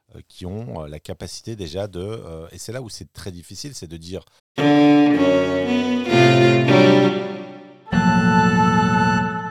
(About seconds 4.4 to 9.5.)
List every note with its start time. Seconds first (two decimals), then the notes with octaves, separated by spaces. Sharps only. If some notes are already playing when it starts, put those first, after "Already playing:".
4.57 D3
5.15 F#2 C#4
5.66 B3
6.09 A2 C3 F4
6.65 F#3 G3 D4
7.92 E1 A2 F3 F#3 A#3 A4 A5 F#6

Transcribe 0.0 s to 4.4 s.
qui ont la capacité déjà de... et c'est là où c'est très difficile, c'est de dire